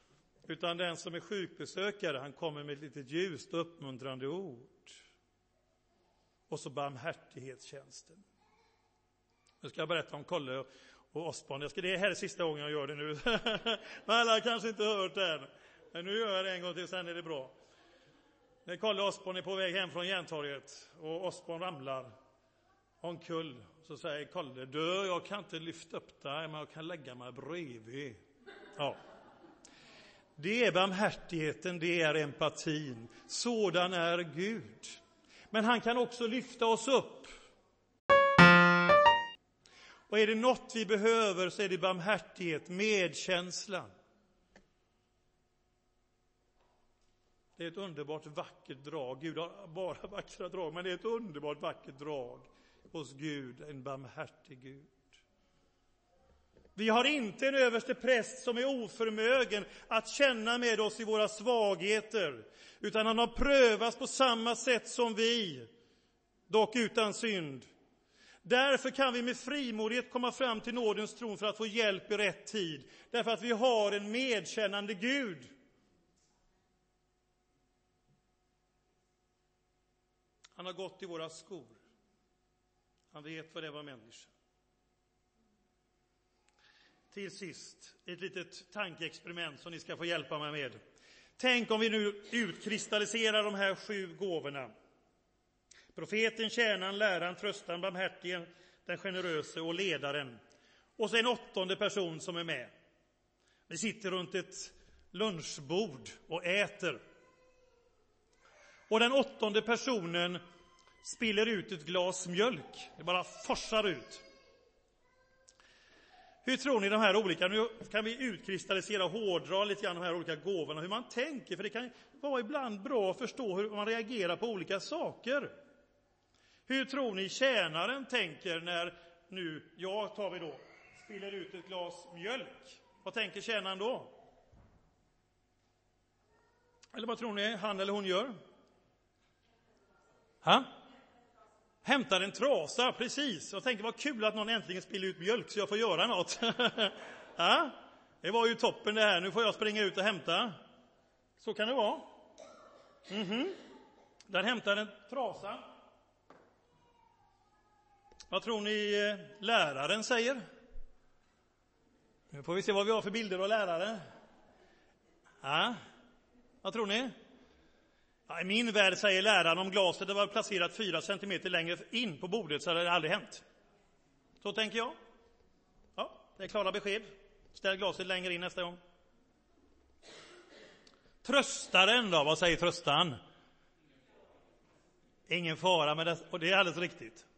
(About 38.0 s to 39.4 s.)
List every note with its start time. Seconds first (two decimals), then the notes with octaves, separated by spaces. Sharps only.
38.10 C#5
38.38 F3
38.89 D5
39.06 A#5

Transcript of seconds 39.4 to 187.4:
Och är det något vi behöver så är det barmhärtighet, medkänsla. Det är ett underbart vackert drag. Gud har bara vackra drag, men det är ett underbart vackert drag hos Gud, en barmhärtig Gud. Vi har inte en överste präst som är oförmögen att känna med oss i våra svagheter, utan han har prövats på samma sätt som vi, dock utan synd. Därför kan vi med frimodighet komma fram till nådens tron för att få hjälp i rätt tid, därför att vi har en medkännande Gud. Han har gått i våra skor. Han vet vad det var människa. Till sist, ett litet tankeexperiment som ni ska få hjälpa mig med. Tänk om vi nu utkristalliserar de här sju gåvorna. Profeten, tjänaren, läraren, tröstaren, barmhärtigen, den generöse och ledaren. Och så en åttonde person som är med. Vi sitter runt ett lunchbord och äter. Och den åttonde personen spiller ut ett glas mjölk. Det bara forsar ut. Hur tror ni de här olika, nu kan vi utkristallisera och hårdra lite grann de här olika gåvorna, hur man tänker, för det kan vara ibland bra att förstå hur man reagerar på olika saker. Hur tror ni tjänaren tänker när nu, jag tar vi då, spiller ut ett glas mjölk? Vad tänker tjänaren då? Eller vad tror ni han eller hon gör? Ha? Hämtar en trasa, precis. Jag tänker vad kul att någon äntligen spiller ut mjölk så jag får göra något. ha? det var ju toppen det här, nu får jag springa ut och hämta. Så kan det vara. Mm -hmm. Den hämtar en trasa. Vad tror ni eh, läraren säger? Nu får vi se vad vi har för bilder av lärare. Ja, vad tror ni? Ja, I min värld säger läraren om glaset var placerat fyra centimeter längre in på bordet så hade det aldrig hänt. Så tänker jag. Ja, det är klara besked. Ställ glaset längre in nästa gång. Tröstaren då, vad säger tröstaren? Ingen fara med det, och det är alldeles riktigt.